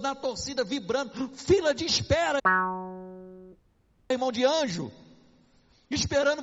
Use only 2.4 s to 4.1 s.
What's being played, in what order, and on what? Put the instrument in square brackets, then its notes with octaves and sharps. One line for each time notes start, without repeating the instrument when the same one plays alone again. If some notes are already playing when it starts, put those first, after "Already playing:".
[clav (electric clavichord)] F#3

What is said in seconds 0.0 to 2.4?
na torcida, vibrando, fila de espera,